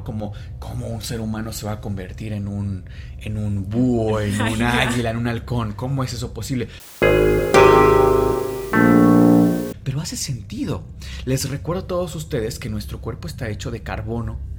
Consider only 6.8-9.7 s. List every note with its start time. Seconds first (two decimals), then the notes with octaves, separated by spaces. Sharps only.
7.02 G#1 G#4
7.54 G#1 C3 G4 G#5
8.73 A#1 A3